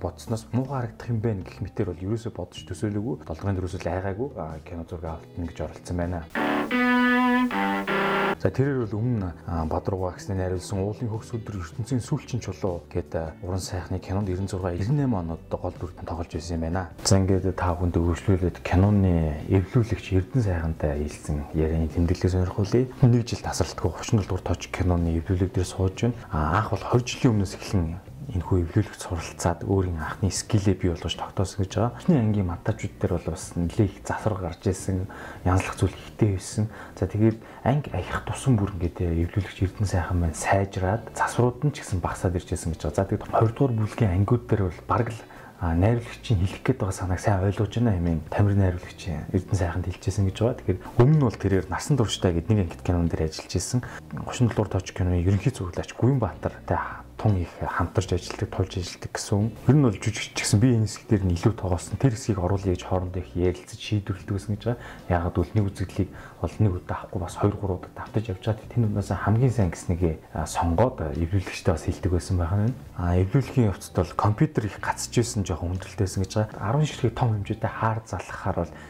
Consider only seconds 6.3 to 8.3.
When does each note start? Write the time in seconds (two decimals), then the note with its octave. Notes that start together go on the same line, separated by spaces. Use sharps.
6.36 A2 D3
6.72 B3
7.52 G2
7.88 E3 G3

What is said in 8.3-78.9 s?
За тэрээр бол өмнө Бадрууга гисний найруулсан уулын хөгс өдөр ертөнцийн сүүлчин чулуу гэдэг уран сайхны кинонд 96 98 онод гол дүртэн тоглож байсан юм байна. За ингээд та бүхэнд өргөжлүүлээд киноны эвлүүлэгч Эрдэнэ сайхантай хэлсэн ярианы тэмдэглэлээ сонирхуулъя. Нэг жил тасралтгүй 30 дугаар точ киноны эвлүүлэг дээр сууж байна. Анх бол 20 жилийн өмнөөс эхлэн энэхүү эвлүүлэгт суралцаад өөрийн анхны скилээ бий болгож тогтоосон гэж байгаа. Эхний ангийн монтажууд дээр бол бас нэлээд их засвар гарч ирсэн, янзлах зүйл ихтэй байсан. За тэгээд анги аях тусан бүр ингээд эвлүүлэгч Эрдэнэ сайхан маань сайжраад засварууд нь ч гэсэн багасаад иржсэн гэж байгаа. За тэгээд 20 дугаар бүлгийн ангиуд дээр бол бараг л найруулагчийн хэлэх гээд байгаа санааг сайн ойлгож байна хэмээн тамир найруулагчийн Эрдэнэ сайханд хэлчихсэн гэж байгаа. Тэгэхээр өмнө нь бол тэрээр насан туршдаа гэд нэг ангит кинон дээр ажиллаж исэн. 30 доллар тооч киноны ерөнхий зөвлөгч Гүн Баатар тун их хамтарч ажилладаг, тулж ажилладаг гэсэн. Ер нь бол жүжигч гэсэн би энэ хэсэг дээр нь илүү тоогоосон. Тэр хэсгийг оруулъя гэж хоорондоо их ярилцаж шийдвэрлэдэг гэсэн гэж байгаа. Яагаад гэвэл нэг үзэгдлийг бол нэг удаа авахгүй бас 2 3 удаа давтаж явж байгаа. Тэнд унаас хамгийн сайн гэснийг сонгоод эвлүүлэгчтэй бас хэлдэг байсан байх нь. А эвлүүлэхийн явцад бол компьютер их гацж исэн жоохон хүндрэлтэйсэн гэж байгаа. 10 ширхэг том хэмжээтэй хаар залхахаар бол